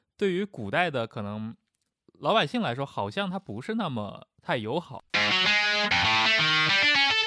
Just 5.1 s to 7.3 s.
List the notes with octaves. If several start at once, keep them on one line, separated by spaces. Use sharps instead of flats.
G#2
F#3
G#3
F2
A2
A3
D#3
G3
D4
C#4
A4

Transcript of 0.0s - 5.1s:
对于古代的可能。老百姓来说，好像它不是那么太友好。